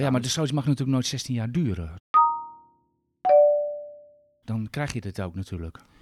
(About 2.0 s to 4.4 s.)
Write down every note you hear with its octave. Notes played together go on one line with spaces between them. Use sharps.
A#5 D#6
D5 F#5